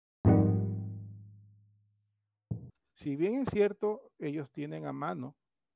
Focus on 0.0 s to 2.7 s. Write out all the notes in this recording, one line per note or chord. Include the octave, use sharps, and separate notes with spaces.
G#1 F2 D#3 G3 F#5